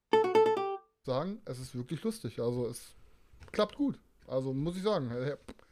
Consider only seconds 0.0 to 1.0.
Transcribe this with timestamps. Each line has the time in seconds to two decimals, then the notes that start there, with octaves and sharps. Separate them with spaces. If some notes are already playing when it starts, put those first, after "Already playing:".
0.13 A4
0.24 F#4
0.35 A4
0.46 A4
0.57 G4